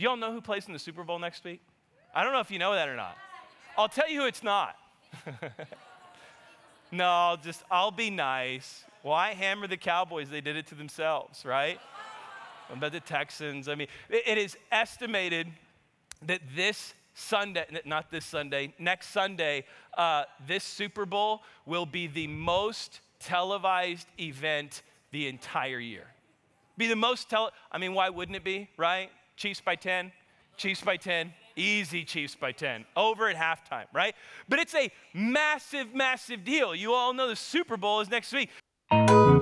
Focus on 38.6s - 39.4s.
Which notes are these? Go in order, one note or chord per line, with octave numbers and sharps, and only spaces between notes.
A2 D#5 A#5
G#4 B4
E2 C#3 B3